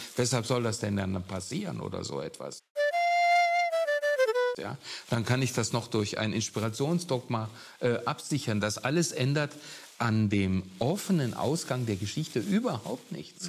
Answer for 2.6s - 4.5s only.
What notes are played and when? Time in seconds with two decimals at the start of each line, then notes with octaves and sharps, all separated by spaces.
2.77 D5
2.92 F5
3.71 E5
3.86 D5
4.02 D5
4.17 C5
4.27 A4
4.34 B4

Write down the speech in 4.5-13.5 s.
Ja, dann kann ich das noch durch ein Inspirationsdogma äh, absichern. Das alles ändert an dem offenen Ausgang der Geschichte überhaupt nichts.